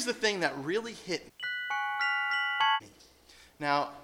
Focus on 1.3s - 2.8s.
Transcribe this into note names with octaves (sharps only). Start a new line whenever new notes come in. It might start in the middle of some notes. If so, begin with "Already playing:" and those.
F#6 B6 F#7
G#5 C#6 F#6 C#7
F6 B6 F7
F6 B6 F#7
A5 C#6 G#6 C#7 F#7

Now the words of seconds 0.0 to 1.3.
the thing that really hit